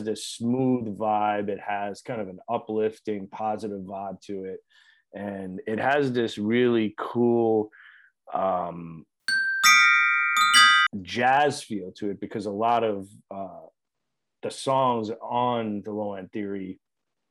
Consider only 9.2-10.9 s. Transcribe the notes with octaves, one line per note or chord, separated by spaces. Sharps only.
G6
D#6 F6 A#6 B6 C#7 D7
D#6 F6
D#6 G6 G#6 B6 F#7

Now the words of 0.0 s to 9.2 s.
this smooth vibe. It has kind of an uplifting, positive vibe to it, and it has this really cool um,